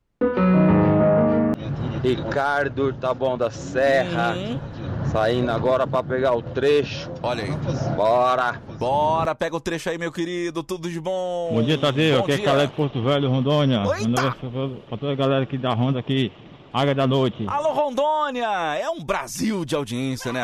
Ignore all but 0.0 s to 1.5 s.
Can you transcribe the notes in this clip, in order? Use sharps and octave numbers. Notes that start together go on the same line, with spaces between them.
B3
F#3
D#3
G#2
D#3
G#2
A#3
A#3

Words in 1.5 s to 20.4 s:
Ricardo tá bom da Serra. Saindo agora pra pegar o trecho. Olha aí. Bora. Bora, pega o trecho aí, meu querido. Tudo de bom. Bom dia, Tadeu. Bom Aqui é dia. Caleb Porto Velho, Rondônia. Pra- pra toda a galera aqui da Ronda aqui. Águia da noite. Alô, Rondônia! É um Brasil de audiência, né?